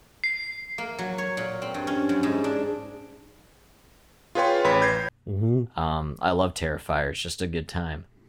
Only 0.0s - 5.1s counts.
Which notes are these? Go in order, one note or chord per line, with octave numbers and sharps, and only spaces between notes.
C7
A#3
F#3
C#5
A#2
C4
G2
C#4
F#2
G#2
D4
F4 G#4 B4 C#5 G5 C6
A1 B4 C#5 B5 B6
G6 G#6 A#6 C7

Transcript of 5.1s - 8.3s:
Um I love Terrifier. It's just a good time.